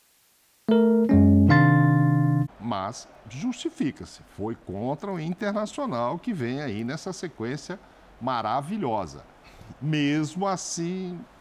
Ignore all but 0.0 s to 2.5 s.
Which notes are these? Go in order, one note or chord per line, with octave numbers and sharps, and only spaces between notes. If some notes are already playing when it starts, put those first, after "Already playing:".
A3 A#4
F#2 G#3 C#4
C3 D#3 D4 F5 C6 A6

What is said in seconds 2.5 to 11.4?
Mas justifica-se, foi contra o Internacional que vem aí nessa sequência maravilhosa. Mesmo assim,